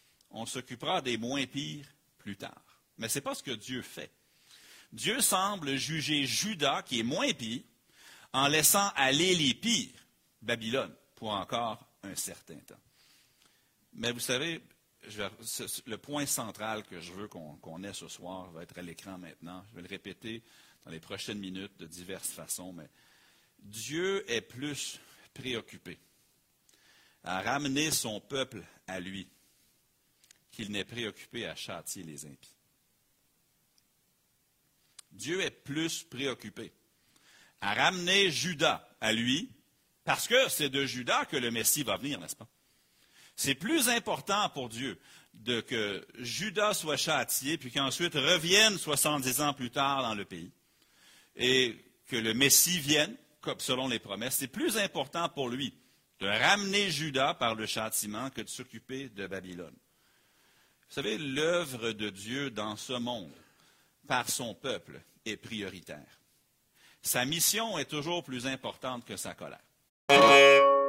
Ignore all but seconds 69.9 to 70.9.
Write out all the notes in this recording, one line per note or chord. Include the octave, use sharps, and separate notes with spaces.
C#3
G2
A2
C#3